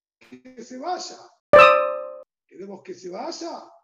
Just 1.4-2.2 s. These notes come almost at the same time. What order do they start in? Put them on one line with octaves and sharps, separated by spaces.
D5 C5 E6 D#6